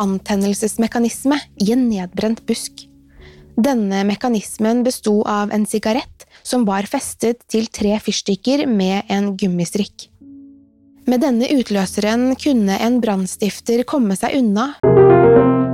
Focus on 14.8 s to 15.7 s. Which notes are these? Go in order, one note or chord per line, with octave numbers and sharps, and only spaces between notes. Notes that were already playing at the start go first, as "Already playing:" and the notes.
C3 F3 A#3 G#4
G4
F4
A#3
C4